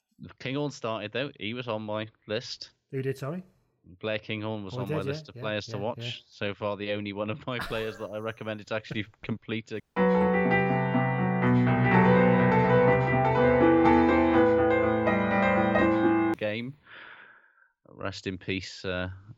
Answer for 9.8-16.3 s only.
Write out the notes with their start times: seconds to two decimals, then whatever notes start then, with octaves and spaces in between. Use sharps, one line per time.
9.96 F#3 B4
10.15 A4
10.21 F#3
10.33 G4
10.45 C3
10.51 G4
10.69 C3
10.94 C3
11.18 F#3
11.42 B2
11.67 C2
11.84 G4
11.91 F#3 A4
12.05 B4
12.15 B2 C5
12.33 B4
12.39 C2
12.52 A4
12.64 C2
12.70 B4
12.87 C3 G4
13.07 G4
13.12 C3
13.25 A4
13.35 E2 B4
13.42 C5
13.60 E3 A4
13.85 E2 A4
14.09 E3 C5
14.33 A2 B4
14.58 A2
14.70 C5
14.83 A2
15.06 G3 D#5
15.31 G3
15.42 C5
15.55 A2
15.75 D#5
15.79 E3 C5
16.03 E3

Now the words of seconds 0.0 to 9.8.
Kinghorn started though; he was on my list. Who did? Sorry. Blair Kinghorn was Oh, on my yeah, list of yeah, players to watch. yeah. So far, the only one of my players that I recommended to actually complete a